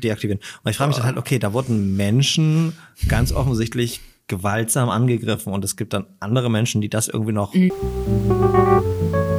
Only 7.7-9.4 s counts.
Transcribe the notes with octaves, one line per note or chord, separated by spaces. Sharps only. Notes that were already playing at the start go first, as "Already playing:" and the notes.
Already playing: G4
B1
A2 G3
B1 F#4
G4
A2 G3 F#4
G4
F#2 A4
E3 A3
C#5